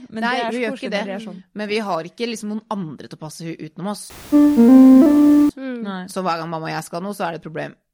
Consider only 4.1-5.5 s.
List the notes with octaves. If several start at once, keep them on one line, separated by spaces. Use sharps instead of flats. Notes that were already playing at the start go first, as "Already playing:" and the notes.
D4
A#3
C4
E4
D4